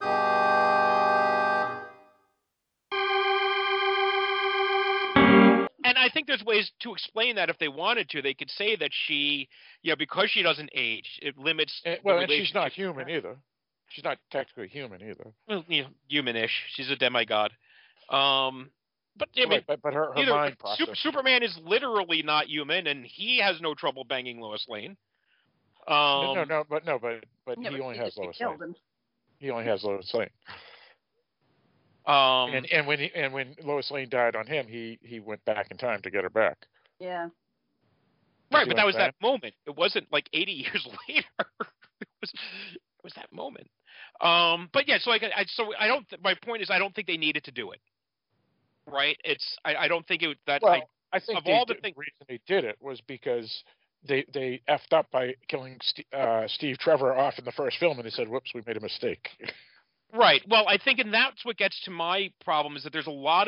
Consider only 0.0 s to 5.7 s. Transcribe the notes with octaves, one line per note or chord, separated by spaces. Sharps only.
G2 B2 G4 G#4 D#6 G6
G4 G5 C6
G3 A#3 C#4 G4 F5